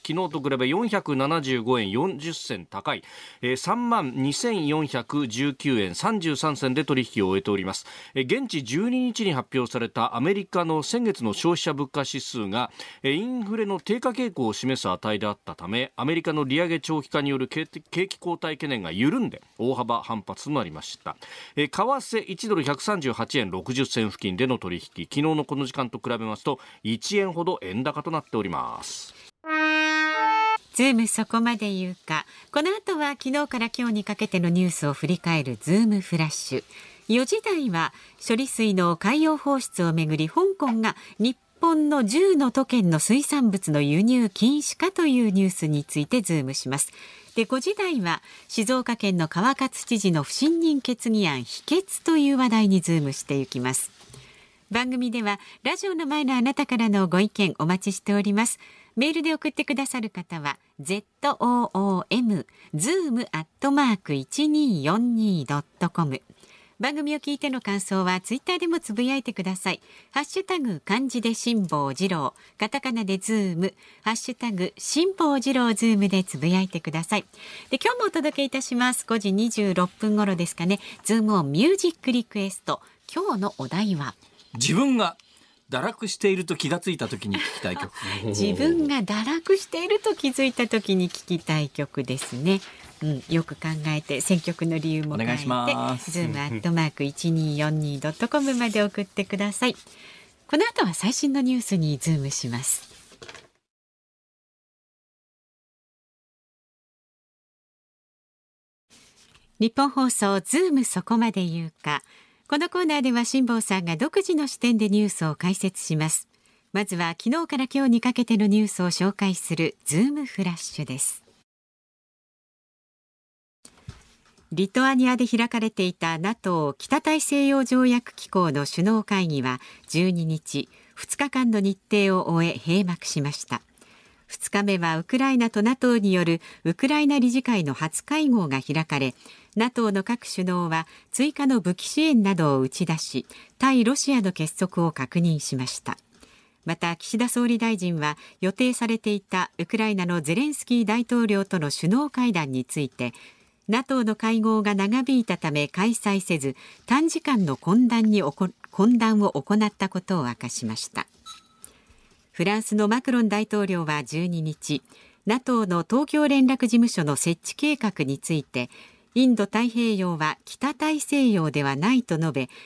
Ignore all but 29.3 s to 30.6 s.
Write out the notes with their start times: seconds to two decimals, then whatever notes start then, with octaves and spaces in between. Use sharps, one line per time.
29.47 D#4
30.16 A4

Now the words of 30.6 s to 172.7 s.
ズームそこまで言うか。この後は昨日から今日にかけてのニュースを振り返るズームフラッシュ。4時台は 処理水の海洋放出をめぐり香港が日本の10の都県の水産物の輸入禁止かというニュースについてズームします。で5時台は静岡県の川勝知事の不信任決議案否決という話題にズームしていきます。番組ではラジオの前のあなたからのご意見お待ちしております。メールで送ってくださる方は zoom zoom アットマーク一二四二ドットコム。番組を聞いての感想はツイッターでもつぶやいてください。ハッシュタグ漢字で辛坊治郎、カタカナでズーム、ハッシュタグ辛坊治郎ズームでつぶやいてください。で、今日もお届けいたします。5時26分頃ですかね。ズームオンミュージックリクエスト。今日のお題は自分が堕落していると気がついた時に聞きたい曲自分が堕落していると気づいた時に聞きたい曲ですねうん、よく考えて選曲の理由も書いてズームアットマーク一二四二ドットコムまで送ってください。この後は最新のニュースにズームします。ニッポン放送ズームそこまで言うか。このコーナーでは辛坊さんが独自の視点でニュースを解説します。まずは昨日から今日にかけてのニュースを紹介するズームフラッシュです。リトアニアで開かれていた NATO 北大西洋条約機構の首脳会議は12日2日間の日程を終え閉幕しました。2日目はウクライナと NATO によるウクライナ理事会の初会合が開かれ NATO の各首脳は追加の武器支援などを打ち出し 対ロシアの結束を確認しました。また岸田総理大臣は予定されていたウクライナのゼレンスキー大統領との首脳会談について NATO の会合が長引いたため開催せず 短時間の懇談に懇談を行ったことを明かしました。フランスのマクロン大統領は12日 NATO の東京連絡事務所の設置計画について インド太平洋は北大西洋ではないと述べ